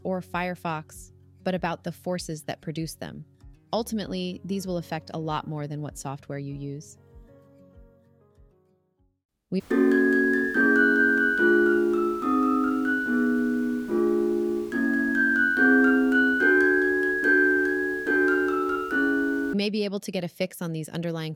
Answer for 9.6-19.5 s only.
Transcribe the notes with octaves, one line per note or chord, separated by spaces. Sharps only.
A#3 C#4 F#4 A4 A6
G#6
G#6
A6
A#3 C#4 E4 G#4 G6
F#6
G6
F#6
A3 D4 F4 G#4 F#6
F6
E6
C4 D#4 G#4 D#6
E6
F6
F#6
B3 D#4 G#4
A3 D4 F4 G#4
A#3 C#4 E4 G#6
G#6
G6
F#6
C4 E4 G#4 G6
F6
F#6
D4 F#4 A4 G6
G#6
G#6
G#6
D4 F#4 A4 G6
G#6
D4 F#4 A4 G6
F6
E6
F6
C#4 E4 G#4 F#6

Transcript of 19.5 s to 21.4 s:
may be able to get a fix on these underlying